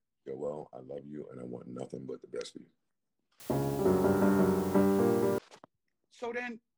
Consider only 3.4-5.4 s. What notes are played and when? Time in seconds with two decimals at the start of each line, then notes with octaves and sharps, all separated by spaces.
3.50 C#2 C#3
3.79 G3
3.85 F#2 F#3
4.04 G2 G3
4.21 G2 G3
4.39 F#2 F#3
4.74 G2 G3
4.99 A#2 A#3
5.22 G3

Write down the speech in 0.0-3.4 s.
Joel. I love you, and I want nothing but the best for you.